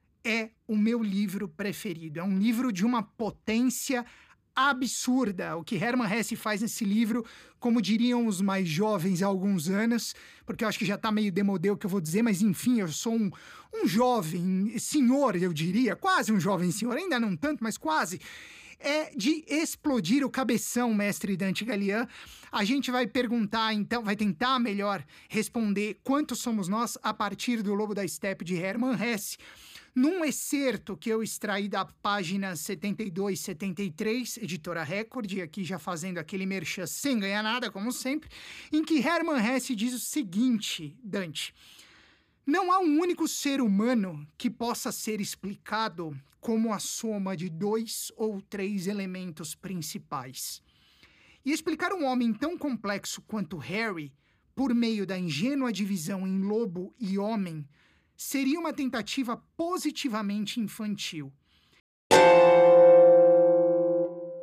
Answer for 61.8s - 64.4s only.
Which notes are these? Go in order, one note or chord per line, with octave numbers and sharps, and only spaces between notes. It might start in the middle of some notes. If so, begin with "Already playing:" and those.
E3 F3 C5 F#5 A5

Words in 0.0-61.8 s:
é o meu livro preferido. É um livro de uma potência absurda o que Hermann Hesse faz nesse livro, como diriam os mais jovens há alguns anos, porque eu acho que já está meio demodê o que eu vou dizer, mas enfim, eu sou um, um jovem senhor, eu diria, quase um jovem senhor, ainda não tanto, mas quase. É de explodir o cabeção, mestre Dante Galian. A gente vai perguntar, então, vai tentar melhor responder quantos somos nós a partir do Lobo da Steppe de Hermann Hesse num excerto que eu extraí da página 72 73, editora Record, aqui já fazendo aquele merchan sem ganhar nada, como sempre, em que Hermann Hesse diz o seguinte, Dante. Não há um único ser humano que possa ser explicado como a soma de dois ou três elementos principais. E explicar um homem tão complexo quanto Harry, por meio da ingênua divisão em lobo e homem, seria uma tentativa positivamente infantil.